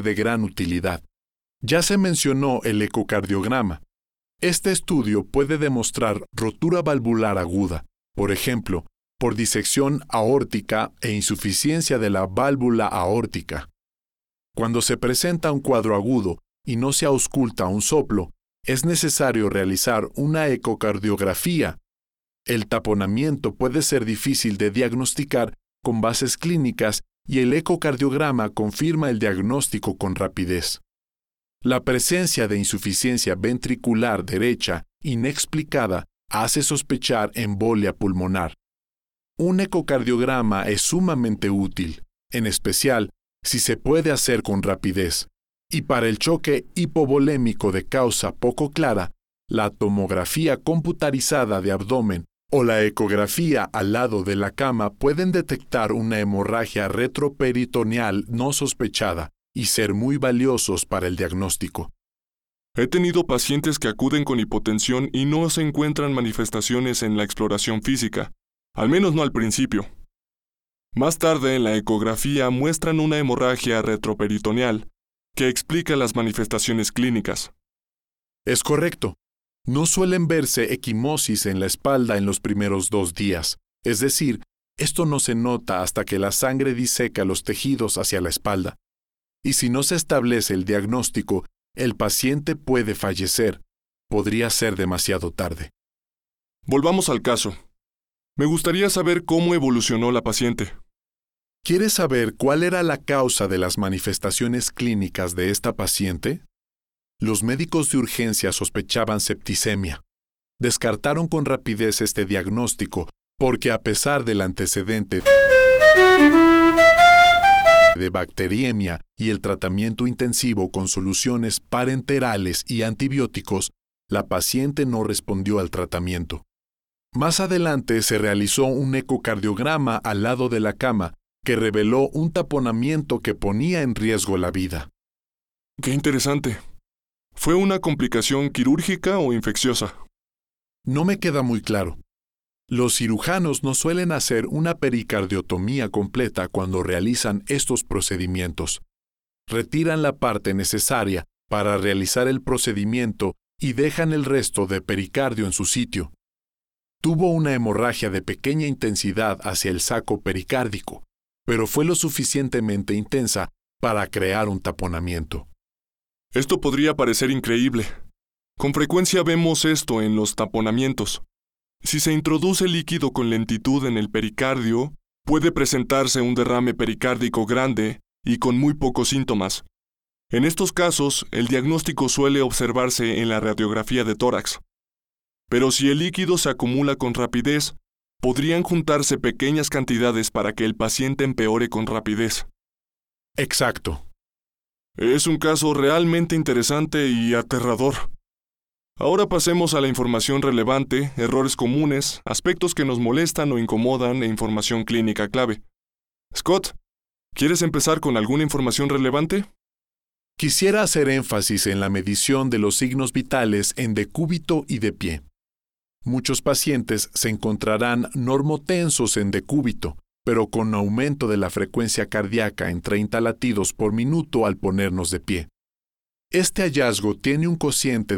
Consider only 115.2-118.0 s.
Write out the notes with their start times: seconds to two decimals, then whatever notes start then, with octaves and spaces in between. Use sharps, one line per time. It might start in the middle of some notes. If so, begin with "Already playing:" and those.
115.26 C#5
115.49 C5
115.80 D#5
115.96 F#4
116.19 D4
116.32 E4
116.77 E5
116.97 F5
117.43 G5
117.65 E5